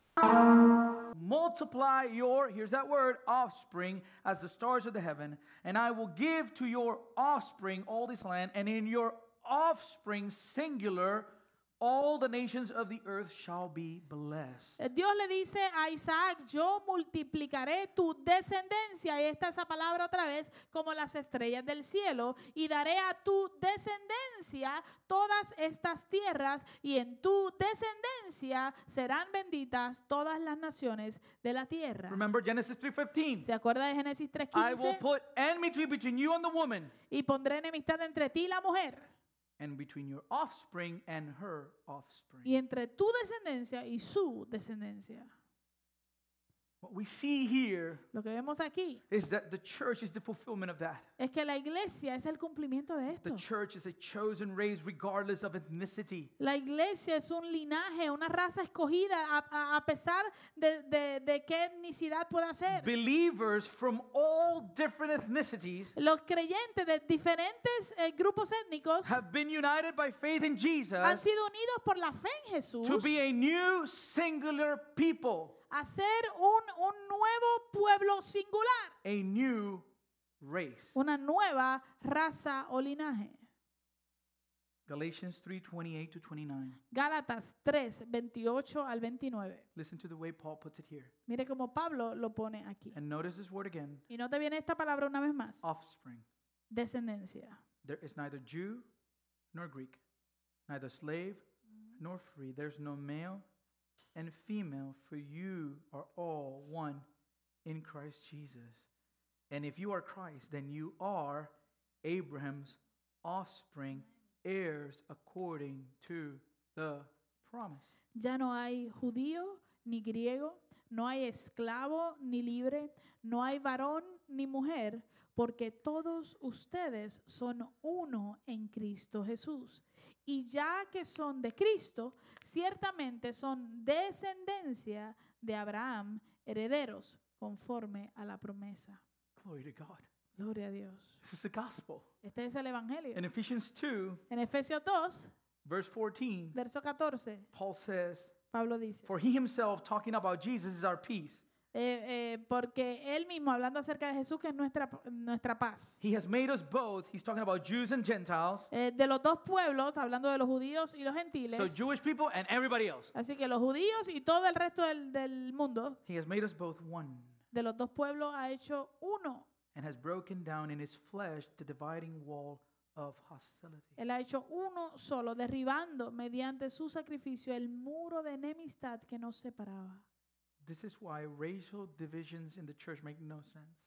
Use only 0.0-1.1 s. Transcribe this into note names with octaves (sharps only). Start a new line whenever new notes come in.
E4
A3
A#3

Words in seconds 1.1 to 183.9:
multiply your, here's that word, offspring as the stars of the heaven, and I will give to your offspring all this land, and in your offspring, singular, all the nations of the earth shall be blessed. eh, Dios le dice a Isaac, yo multiplicaré tu descendencia, y esta esa palabra otra vez, como las estrellas del cielo, y daré a tu descendencia todas estas tierras, y en tu descendencia serán benditas todas las naciones de la tierra. Remember Genesis 3:15. ¿Se acuerda de Génesis I will 3:15? put enmity between you and the woman, Y pondré enemistad entre ti y la mujer, and between your offspring and her offspring. y entre tu descendencia y su descendencia. What we see here Lo que vemos aquí is that the church is the fulfillment of that. es que la iglesia es el cumplimiento de The esto. church is a chosen race regardless of ethnicity. La iglesia es un linaje, una raza escogida a, a- a pesar de, de- de qué etnicidad pueda ser. Believers from all different ethnicities Los creyentes de diferentes eh, grupos étnicos have been united by faith in han Jesus sido unidos por la fe en Jesús to be a new singular people, a ser un, un nuevo pueblo singular, a new race. una nueva raza o linaje. Galatians 3 28 to 29. Gálatas 3, 28 al 29. Listen to the way Paul puts it here. Mire cómo Pablo lo pone aquí. And notice this word again Y no te viene esta palabra una vez más. offspring. Descendencia. There is neither Jew nor Greek, neither slave nor free. There's no male and female, for you are all one in Christ Jesus. And if you are Christ, then you are Abraham's offspring, heirs according to the promise. Ya no hay judío ni griego, no hay esclavo ni libre, no hay varón ni mujer, porque todos ustedes son uno en Cristo Jesús. Y ya que son de Cristo, ciertamente son descendencia de Abraham, herederos, conforme a la promesa. Glory to God. Gloria a Dios. This is the gospel. Este es el Evangelio. In Ephesians 2, En Efesios 2, verse 14, verso 14, Paul says, Pablo dice, For he himself, talking about Jesus, is our peace. Eh, eh, porque él mismo, hablando acerca de Jesús, que es nuestra, nuestra paz. He has made us both. He's talking about Jews and Gentiles. Eh, de los dos pueblos, hablando de los judíos y los gentiles. So Jewish people and everybody else. Así que los judíos y todo el resto del, del mundo, He has made us both one de los dos pueblos, ha hecho uno. and has broken down in his flesh the dividing wall of hostility. Él ha hecho uno solo, derribando mediante su sacrificio el muro de enemistad que nos separaba. This is why racial divisions in the church make no sense.